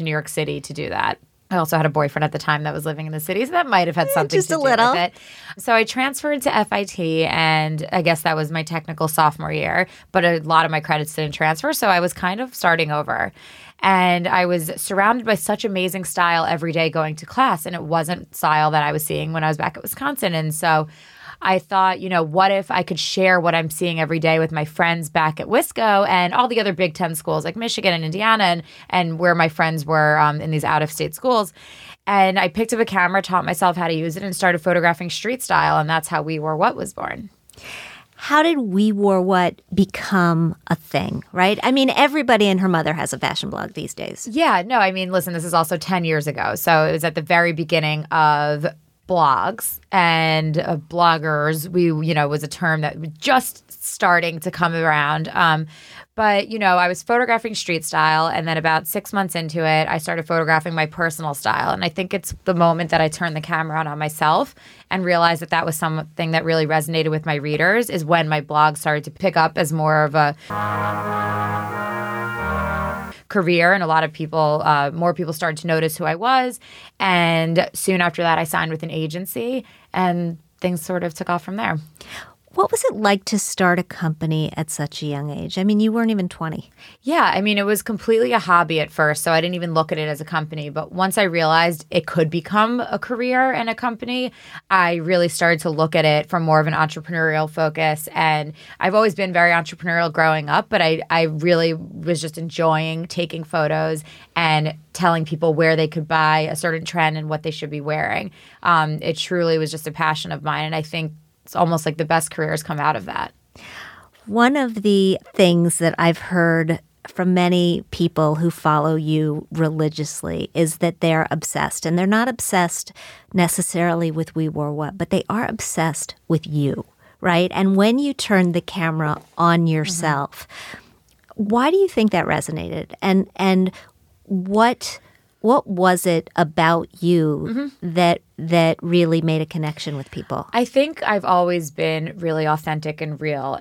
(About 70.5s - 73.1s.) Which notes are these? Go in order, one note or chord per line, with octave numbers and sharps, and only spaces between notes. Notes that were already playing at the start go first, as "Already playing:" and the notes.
Already playing: G#2 E3 G#3
A#4
G#2 E3 G#3 G#4
A#2 G#3 A#4
D#2 D#3 G3